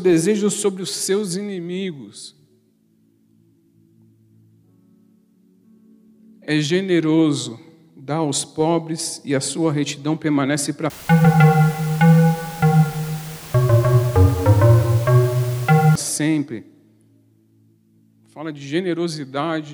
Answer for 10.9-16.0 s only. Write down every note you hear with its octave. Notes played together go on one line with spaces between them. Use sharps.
E3
D#3
D#3
E3
D#3
B2
A#2
B2
F#2
G#2
A#2
B2
D#3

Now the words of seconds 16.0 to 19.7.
sempre. Fala de generosidade